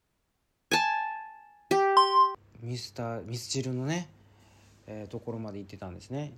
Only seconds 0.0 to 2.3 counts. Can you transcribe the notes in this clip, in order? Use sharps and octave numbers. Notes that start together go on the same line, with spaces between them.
G#5 A5
G4
C6